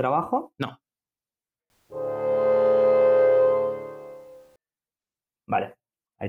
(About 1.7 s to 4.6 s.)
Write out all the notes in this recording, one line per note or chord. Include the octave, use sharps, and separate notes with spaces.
D2 A2 G#4 C5